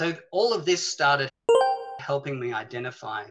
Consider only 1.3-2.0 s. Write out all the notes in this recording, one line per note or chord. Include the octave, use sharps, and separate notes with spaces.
A#4
C5
G5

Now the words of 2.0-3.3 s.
helping me identify